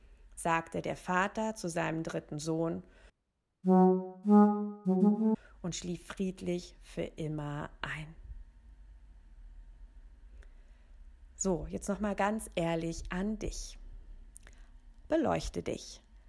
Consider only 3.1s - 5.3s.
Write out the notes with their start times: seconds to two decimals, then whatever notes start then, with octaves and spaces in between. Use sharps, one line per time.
3.65 F#3
4.25 G#3
4.86 F#3
5.00 G#3
5.16 A3